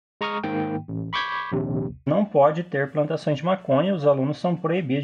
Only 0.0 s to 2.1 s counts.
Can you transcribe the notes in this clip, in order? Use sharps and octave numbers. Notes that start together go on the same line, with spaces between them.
G#3 A#5 C#6 D#6 F6
G#2 D#3 A#3 G5
A1
B5 C#6 D6 G6 G#6 B6
A#1 D#2 C3